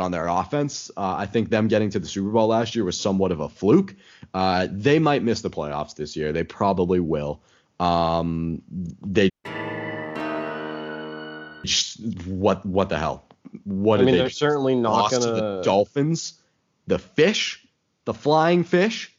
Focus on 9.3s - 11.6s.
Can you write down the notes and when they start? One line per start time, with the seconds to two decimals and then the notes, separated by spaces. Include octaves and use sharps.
9.45 D#2 A2 E3 G#3 A5 B5
10.15 A3 D#4 G4 E5 F#6